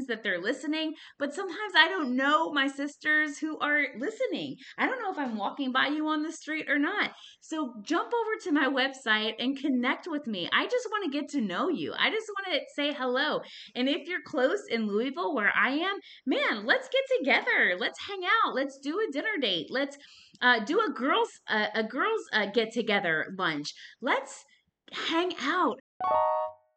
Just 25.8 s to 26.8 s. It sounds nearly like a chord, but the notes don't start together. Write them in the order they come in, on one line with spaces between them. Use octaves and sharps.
F#5 C#6 A5 D#5 A#5